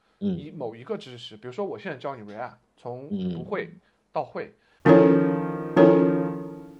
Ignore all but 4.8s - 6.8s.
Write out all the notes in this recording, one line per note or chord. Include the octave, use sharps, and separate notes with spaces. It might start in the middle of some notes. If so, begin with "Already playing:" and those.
D#3 F3 C#4 E4 A4 C#5
D#3 F3 C#4 E4 A4 C#5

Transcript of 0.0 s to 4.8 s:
以某一个知识，比如说我现在教你 React，从不会 到会，